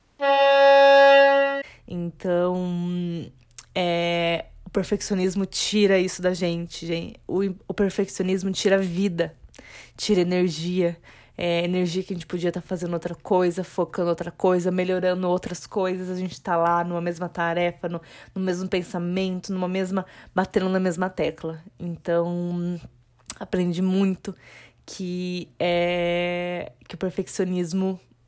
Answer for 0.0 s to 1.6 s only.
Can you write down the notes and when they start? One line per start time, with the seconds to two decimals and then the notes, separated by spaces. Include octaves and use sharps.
0.22 C#4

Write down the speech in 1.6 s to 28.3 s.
Então, é, o perfeccionismo tira isso da gente, gente. O, o perfeccionismo tira vida, tira energia é, energia que a gente podia estar tá fazendo outra coisa, focando outra coisa, melhorando outras coisas, a gente tá lá numa mesma tarefa, no, no mesmo pensamento, numa mesma. batendo na mesma tecla. Então, aprendi muito que é que o perfeccionismo